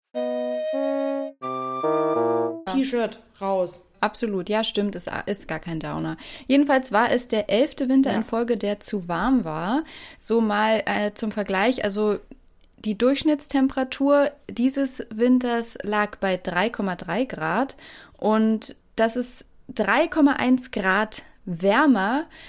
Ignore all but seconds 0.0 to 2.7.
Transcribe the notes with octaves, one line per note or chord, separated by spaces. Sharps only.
B3 D#5
C#4
C3 D6
D#3 E4
A#2